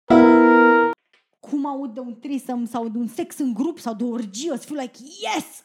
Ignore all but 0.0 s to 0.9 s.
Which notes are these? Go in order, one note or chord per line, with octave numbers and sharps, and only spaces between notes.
B3 E4 A#4